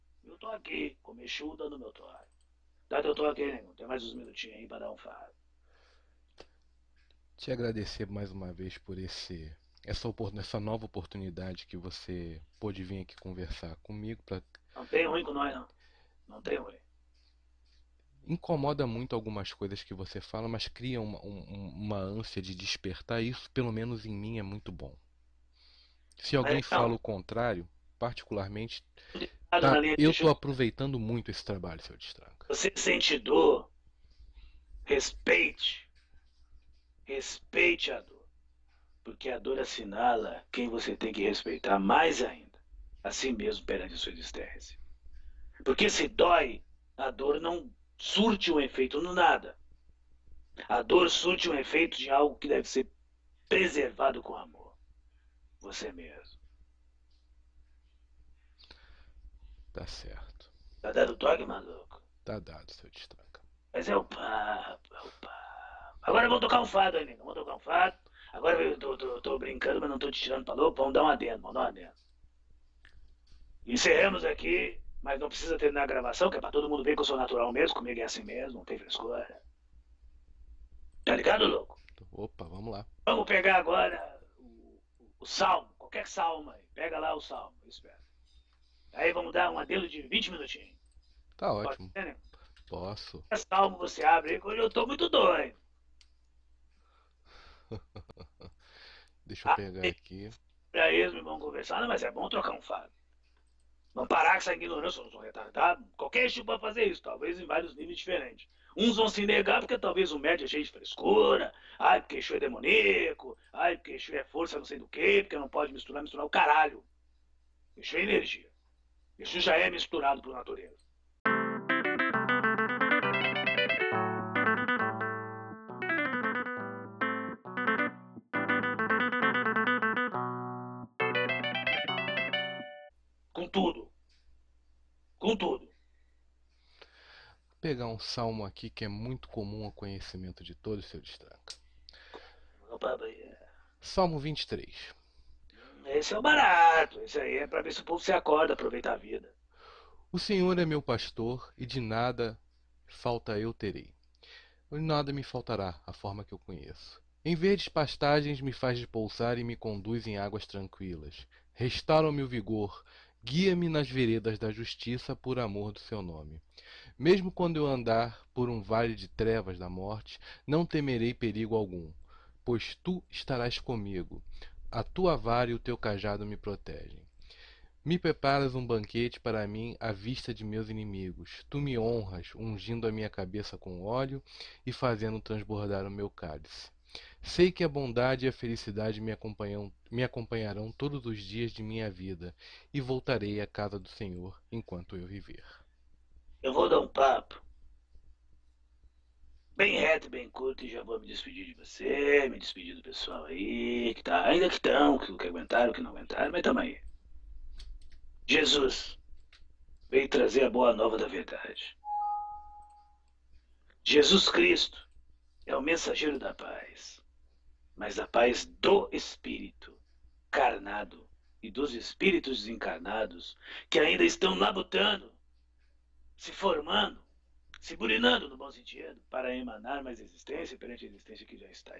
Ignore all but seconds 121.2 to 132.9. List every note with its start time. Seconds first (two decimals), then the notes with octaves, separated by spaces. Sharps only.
121.25 C3 E3 G3 A3 C4
121.69 C4 E4
121.85 D4 F#4
121.99 C4 E4
122.14 C3 G3 A3
122.29 B3
122.44 A3
122.58 A3
122.69 B3
122.81 A3 C4
122.91 B3 D4
123.03 C3 G3 G4 B4
123.13 C5 E5
123.21 F#5
123.24 C5 E5
123.35 D5 F#5
123.46 C5 E5
123.58 B4 D5
123.69 C5 E5
123.80 F#4 A4
123.92 A2 F#3
124.35 B3 D4
124.46 A3
124.57 B3
124.68 B3
124.79 A2 G3 A3
125.01 A3
125.69 B2 F#3
125.82 F#4
125.89 E4
125.98 D4
126.05 C4
126.13 B3
126.23 A3 C4
126.35 B3
126.46 B3
126.57 A2 G3
127.01 A3 C4
127.45 B2 F#3
127.57 B3
127.67 A3 C4
127.78 B3 D4
128.34 A2 E3 G3 B3 D4
128.49 B3 D4
128.63 B3
128.79 A3
128.90 A3 C4
129.00 B3
129.12 B3
129.22 B2 A3 C4
129.26 G3
129.34 B3
129.45 A3
129.56 A3
129.67 B3
129.82 A3
129.96 B3
130.12 B2 F#3
131.00 B2 F#3 A4 C5
131.15 B4 D5
131.29 C5 E5
131.44 D5 F#5
131.55 E5 G5
131.67 C5 E5
131.73 G5
131.77 D5 F#5
131.88 C3 F#3 F#5
131.98 E5
132.08 D5
132.17 C5 E5
132.33 D5 F#5